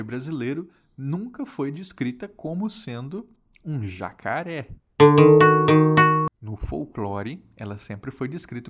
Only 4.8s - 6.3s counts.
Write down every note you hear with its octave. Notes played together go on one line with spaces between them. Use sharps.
D3
D#3
F#4
D#3
F#4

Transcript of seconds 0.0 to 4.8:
brasileiro, nunca foi descrita como sendo um jacaré.